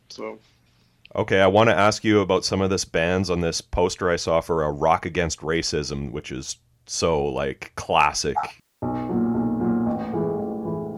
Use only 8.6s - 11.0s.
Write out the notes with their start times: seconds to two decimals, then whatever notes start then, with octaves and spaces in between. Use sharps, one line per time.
8.82 B1
9.09 A#2 F#3
9.34 B1
9.60 A#2 F#3
9.86 A1
10.12 A2 E3 G#3
10.39 A1
10.65 A2 E3 G#3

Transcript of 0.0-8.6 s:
So Okay, I want to ask you about some of this bands on this poster I saw for a Rock Against Racism, which is so like classic